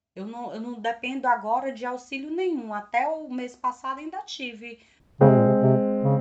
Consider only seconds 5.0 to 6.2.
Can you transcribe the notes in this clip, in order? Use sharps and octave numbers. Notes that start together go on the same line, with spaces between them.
C#3 G#3 C4
C3
A#2
C3
C3
C#3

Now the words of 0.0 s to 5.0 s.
Eu não, eu não dependo agora de auxílio nenhum. Até o mês passado ainda tive